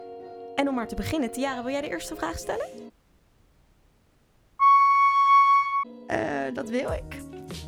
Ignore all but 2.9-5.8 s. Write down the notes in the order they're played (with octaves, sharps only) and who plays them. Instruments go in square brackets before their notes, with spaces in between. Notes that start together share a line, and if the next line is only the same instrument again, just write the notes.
[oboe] C#6